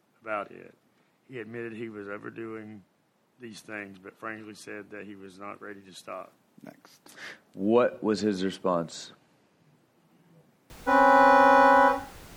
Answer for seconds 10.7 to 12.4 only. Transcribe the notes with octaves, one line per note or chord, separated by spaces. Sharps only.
C4 C#4 B4